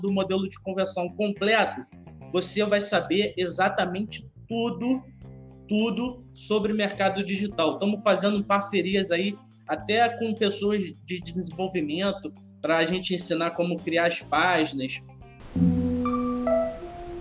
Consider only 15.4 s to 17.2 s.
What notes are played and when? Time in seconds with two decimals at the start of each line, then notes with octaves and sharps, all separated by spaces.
15.56 F2 B3
16.05 D6
16.47 E5
16.80 F4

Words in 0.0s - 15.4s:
do modelo de conversão completo, você vai saber exatamente tudo, tudo sobre mercado digital. Estamos fazendo parcerias aí até com pessoas de desenvolvimento para a gente ensinar como criar as páginas,